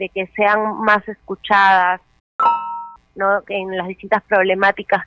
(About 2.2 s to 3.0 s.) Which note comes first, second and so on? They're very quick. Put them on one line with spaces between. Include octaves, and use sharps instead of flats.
E6 C6 A#5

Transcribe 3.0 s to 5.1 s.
¿no? En las distintas problemáticas